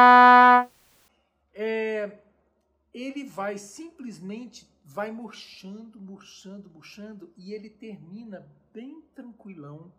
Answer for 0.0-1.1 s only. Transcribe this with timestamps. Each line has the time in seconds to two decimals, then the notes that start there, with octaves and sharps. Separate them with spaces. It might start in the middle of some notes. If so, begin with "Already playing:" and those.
Already playing: B3